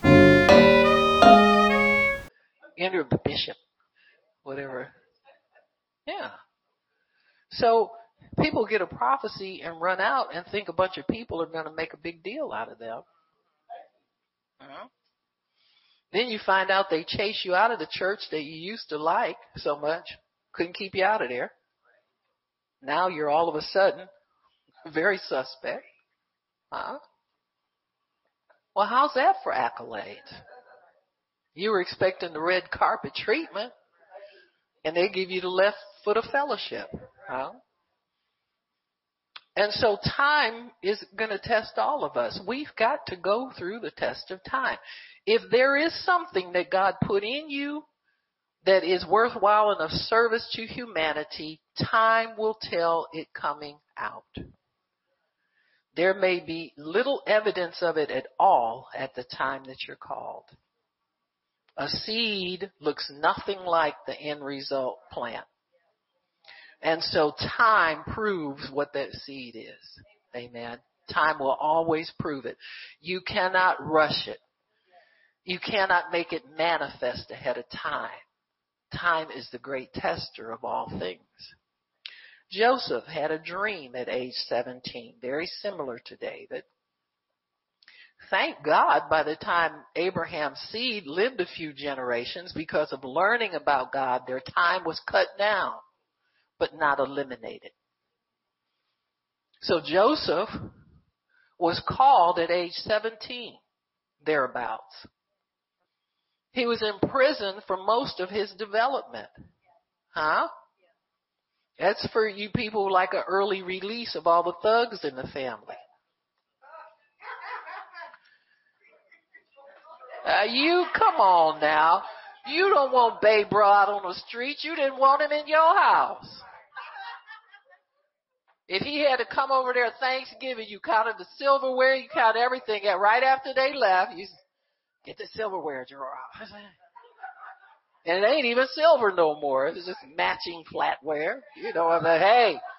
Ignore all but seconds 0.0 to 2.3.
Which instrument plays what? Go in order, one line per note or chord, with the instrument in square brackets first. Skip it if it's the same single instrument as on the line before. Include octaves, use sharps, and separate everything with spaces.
[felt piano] G1 D3 F#4 [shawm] F4
[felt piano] D#2 [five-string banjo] G3 [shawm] B4
[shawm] D#5
[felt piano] G#3 [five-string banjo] F5
[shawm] C#5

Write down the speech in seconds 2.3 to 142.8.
The bishop, whatever. Yeah. So people get a prophecy and run out and think a bunch of people are going to make a big deal out of them. Uh-huh. Then you find out they chase you out of the church that you used to like so much, couldn't keep you out of there. Now you're all of a sudden very suspect. Huh? Well, how's that for accolades? You were expecting the red carpet treatment, and they give you the left foot of fellowship. Huh? And so time is going to test all of us. We've got to go through the test of time. If there is something that God put in you that is worthwhile and of service to humanity, time will tell it coming out. There may be little evidence of it at all at the time that you're called. A seed looks nothing like the end result plant. And so time proves what that seed is. Amen. Time will always prove it. You cannot rush it. You cannot make it manifest ahead of time. Time is the great tester of all things. Joseph had a dream at age 17, very similar to David. Thank God by the time Abraham's seed lived a few generations because of learning about God, their time was cut down, but not eliminated. So Joseph was called at age 17, thereabouts. He was in prison for most of his development. Huh? That's for you people like an early release of all the thugs in the family. Uh, you come on now. You don't want Babe out on the street. You didn't want him in your house. If he had to come over there Thanksgiving, you counted the silverware, you counted everything. And right after they left, you get the silverware drawer out. And it ain't even silver no more. It's just matching flatware. You know, I'm like, hey,